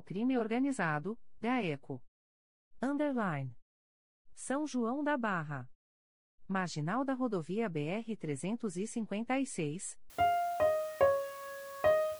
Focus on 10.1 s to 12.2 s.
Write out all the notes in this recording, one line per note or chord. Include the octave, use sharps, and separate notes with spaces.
F5
D#5
C#5
D#5